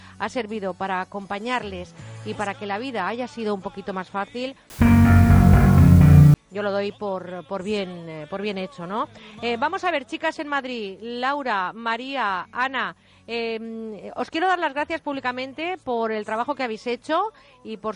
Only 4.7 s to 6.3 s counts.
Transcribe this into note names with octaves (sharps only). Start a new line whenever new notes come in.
F#1 A#3
F2
F#1
F#1
F2
D3